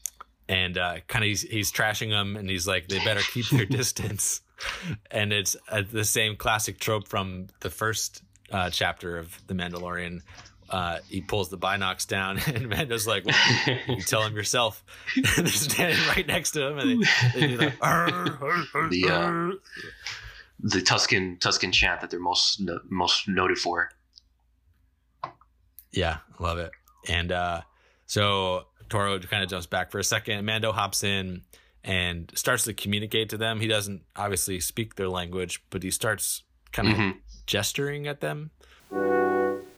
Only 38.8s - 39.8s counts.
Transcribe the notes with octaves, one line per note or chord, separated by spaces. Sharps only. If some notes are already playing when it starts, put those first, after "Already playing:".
G2 E3 G3 F#4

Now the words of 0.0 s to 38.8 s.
and uh, kind of he's, he's trashing them, and he's like, they better keep their distance. And it's uh, the same classic trope from the first uh, chapter of The Mandalorian. Uh, he pulls the binocs down, and Mando's like, well, "You tell him yourself." They're standing right next to him, and they, they do the, The, uh, the Tusken Tusken chant that they're most no, most noted for. Yeah, love it. And uh, so Toro kind of jumps back for a second. Mando hops in and starts to communicate to them. He doesn't obviously speak their language, but he starts kind of Mhm. gesturing at them.